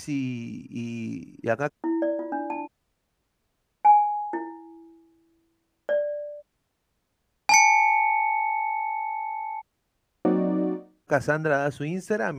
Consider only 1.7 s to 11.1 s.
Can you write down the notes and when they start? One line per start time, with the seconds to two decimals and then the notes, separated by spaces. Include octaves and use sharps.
1.84 E4
2.02 D5
2.19 F4
2.32 D4
2.50 A5
3.85 G#5
4.33 E4
5.89 D5
7.49 G#5 A5 C#7
10.25 F#3 A#3 C4 D#4 F#4 D5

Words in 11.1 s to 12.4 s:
Cassandra da su Instagram